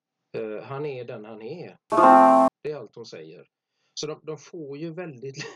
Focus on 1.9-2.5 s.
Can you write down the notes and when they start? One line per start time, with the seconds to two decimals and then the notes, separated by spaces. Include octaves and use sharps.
1.92 A3
1.97 F3
2.03 C4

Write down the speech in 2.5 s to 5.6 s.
Det är allt hon säger. Så de, de, får ju väldigt